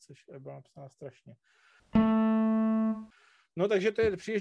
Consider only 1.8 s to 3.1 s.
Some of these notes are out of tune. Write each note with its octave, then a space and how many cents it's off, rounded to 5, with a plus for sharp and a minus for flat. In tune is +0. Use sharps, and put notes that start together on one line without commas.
A3 +5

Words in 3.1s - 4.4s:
No takže to je příliš